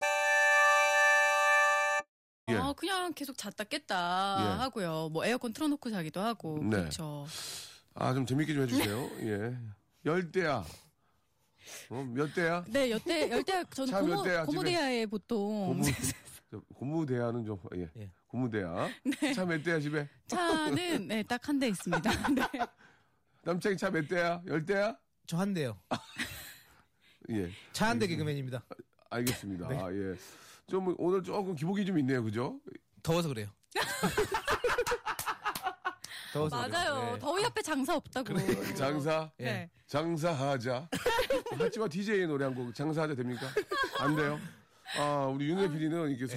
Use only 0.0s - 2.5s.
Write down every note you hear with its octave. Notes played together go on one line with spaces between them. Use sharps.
D5 G5 A5 D6